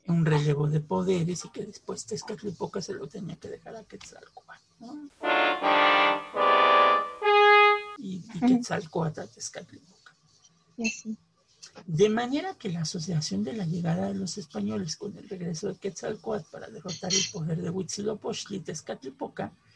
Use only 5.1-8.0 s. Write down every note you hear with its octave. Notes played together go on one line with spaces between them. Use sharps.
E2 F#3 A3 D4 D#4 F4
D3 D#3 F3 G3 D4
A2 C3 G#3 B3 D5
G#4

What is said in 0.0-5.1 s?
Un relevo de poderes y que después Tezcatlipoca se lo tenía que dejar a Quetzalcoatl, ¿no?